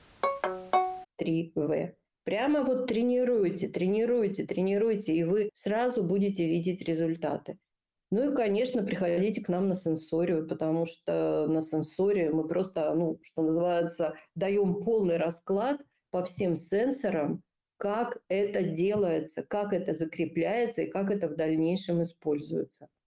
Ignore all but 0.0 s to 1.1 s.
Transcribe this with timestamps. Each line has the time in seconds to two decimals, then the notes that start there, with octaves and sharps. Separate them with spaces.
0.23 C#5
0.44 F#3
0.73 F#4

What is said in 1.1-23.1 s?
3В. Прямо вот тренируйте, тренируйте, тренируйте, и вы сразу будете видеть результаты. Ну и, конечно, приходите к нам на сенсорию, потому что на сенсоре мы просто, ну, что называется, даем полный расклад по всем сенсорам, как это делается, как это закрепляется и как это в дальнейшем используется.